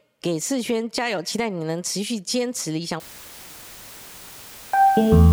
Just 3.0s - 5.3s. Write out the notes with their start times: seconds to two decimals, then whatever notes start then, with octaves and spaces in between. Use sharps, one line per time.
4.73 G5
4.97 A3
5.12 E2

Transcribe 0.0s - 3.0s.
给世轩加油，期待你能持续坚持理想。